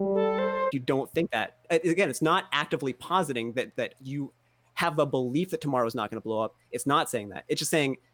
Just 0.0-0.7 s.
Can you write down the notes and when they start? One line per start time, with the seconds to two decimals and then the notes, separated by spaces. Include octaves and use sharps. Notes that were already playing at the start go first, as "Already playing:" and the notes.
Already playing: G3
0.14 A4
0.38 C5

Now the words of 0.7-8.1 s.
you don't think that. Again, it's not actively positing that that you have a belief that tomorrow is not going to blow up. It's not saying that. It's just saying